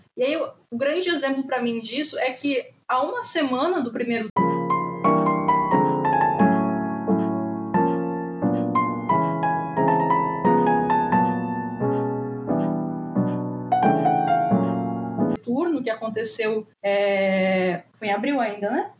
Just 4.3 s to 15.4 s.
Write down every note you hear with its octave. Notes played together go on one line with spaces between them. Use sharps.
C#3 F3 A#3 B5
C6
E3 G3 A#3 D4 C#6
C6
B5
D3 F3 G#3 C4 A#5
A5
G#5
A5
A2 F#3 A3 C#4 G#5
A2 F#3 A3 C#4
F3 A#3 C#4 A5
A#2 F#3 B3 D4
C6
C#3 E3 G#3 C#4 B5
G#5
C#3 E3 G#3 C4 A#5
A5
A#5
B5
C#3 F3 G#3 B3 A#5
G#5
A5
A#2 F#3 B3 A5
B2 G#3 C#4
E3 G3 B3 D4
B2 F#3 B3 D4
F#5
C#3 E3 A3 D4 G5
F#5
F5
A#2 F#3 A3 C#4
A2 E3 G#3 B3 D4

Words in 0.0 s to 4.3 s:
E aí, o grande exemplo para mim disso é que há uma semana do primeiro